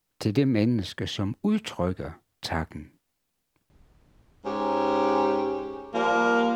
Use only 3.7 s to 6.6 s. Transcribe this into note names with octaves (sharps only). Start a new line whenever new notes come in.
G#2 C#4 G4
F3 G3 A#3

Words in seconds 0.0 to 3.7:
til det menneske, som udtrykker takken.